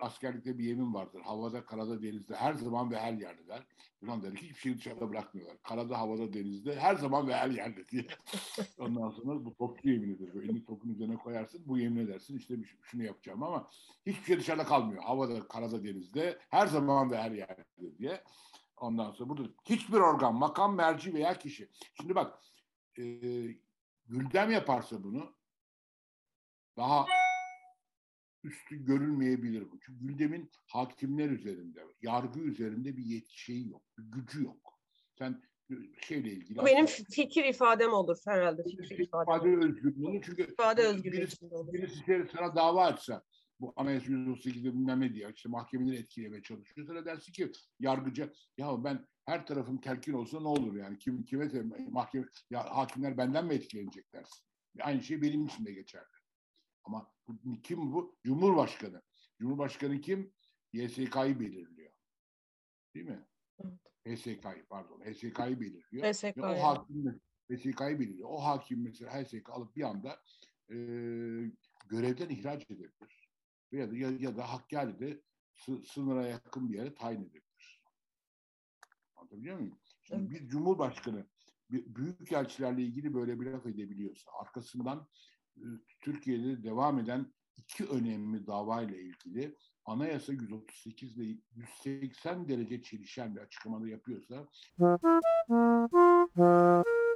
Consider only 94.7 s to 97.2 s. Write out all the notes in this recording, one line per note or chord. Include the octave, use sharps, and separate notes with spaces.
F3
E4
E5
A#3
F4
F3
A#4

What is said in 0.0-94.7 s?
askerlikte bir yemin vardır. Havada, karada, denizde her zaman ve her yerde der. Ulan der ki hiçbir şeyi dışarıda bırakmıyorlar. Karada, havada, denizde her zaman ve her yerde diye. Ondan sonra bu topçu yeminidir. Böyle elini topun üzerine koyarsın. Bu yemin edersin işte şunu yapacağım ama hiçbir şey dışarıda kalmıyor. Havada, karada, denizde her zaman ve her yerde diye. Ondan sonra burada hiçbir organ, makam, merci veya kişi. Şimdi bak e, güldem yaparsa bunu daha üstü görülmeyebilir bu. Çünkü Güldem'in hakimler üzerinde, yargı üzerinde bir yetki şeyi yok, bir gücü yok. Sen şeyle ilgili. Bu benim fikir ifadem olur herhalde. Fikir ifade, ifade özgürlüğü. Çünkü ifade özgürlüğü birisi, birisi sana dava açsa bu anayasa 138'de bilmem ne diye işte mahkemeleri etkilemeye çalışıyor. Sonra dersin ki yargıca ya ben her tarafım telkin olsa ne olur yani kim kime mahkeme ya hakimler benden mi etkilenecek dersin. Aynı şey benim için de geçerli. Ama kim bu? Cumhurbaşkanı. Cumhurbaşkanı kim? YSK'yı belirliyor. Değil mi? Evet. HSK'yı pardon. HSK'yı belirliyor. HSK o hakim HSK'yı belirliyor. O hakim mesela HSK alıp bir anda e, görevden ihraç edebilir ya da, ya, ya da Hakkari'de sınıra yakın bir yere tayin edebilir. Anlatabiliyor muyum? Şimdi bir cumhurbaşkanı büyük elçilerle ilgili böyle bir laf edebiliyorsa arkasından e, Türkiye'de devam eden iki önemli davayla ilgili anayasa 138 ile 180 derece çelişen bir açıklamada yapıyorsa